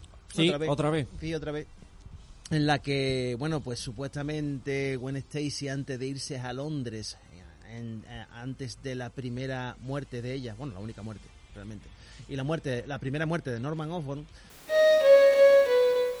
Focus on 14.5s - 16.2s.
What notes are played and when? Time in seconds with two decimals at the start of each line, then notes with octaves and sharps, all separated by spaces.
14.70 D#5
15.03 C#5
15.35 C#5
15.68 B4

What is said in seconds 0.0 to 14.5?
Sí, otra vez. Sí, otra vez. En la que, bueno, pues supuestamente Gwen Stacy antes de irse a Londres, eh, en- eh, antes de la primera muerte de ella, bueno, la única muerte, realmente, y la muerte, la primera muerte de Norman Osborn,